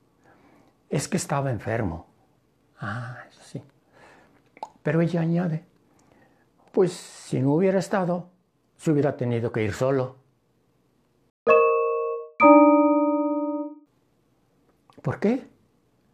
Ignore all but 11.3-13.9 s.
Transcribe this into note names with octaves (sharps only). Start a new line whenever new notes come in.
A#4 C5 D#5 C#6 E7
D4 D#4 D5 A#5 D#6 D7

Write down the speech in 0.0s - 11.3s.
Es que estaba enfermo. Ah, eso sí. Pero ella añade, pues si no hubiera estado, se hubiera tenido que ir solo.